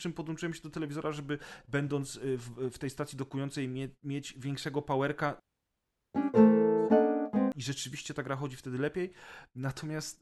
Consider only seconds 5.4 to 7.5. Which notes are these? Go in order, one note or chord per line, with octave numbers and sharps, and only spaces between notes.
G3 C#4 D4
E3 A3 C#4 A4 A#4 C5
A#3 C#4 D4 A4 D#5 F#5
G#3 B3 C4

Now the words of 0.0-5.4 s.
czym podłączyłem się do telewizora, żeby będąc y, w, w tej stacji dokującej mie, mieć większego powerka